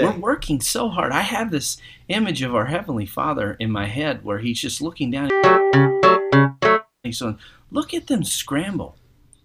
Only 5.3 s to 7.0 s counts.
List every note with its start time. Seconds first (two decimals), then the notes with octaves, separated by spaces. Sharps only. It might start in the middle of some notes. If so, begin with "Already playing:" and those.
Already playing: G4
5.44 F#3 A3
5.73 C#3
6.03 F#3 A3
6.32 C#3
6.62 F#3 A3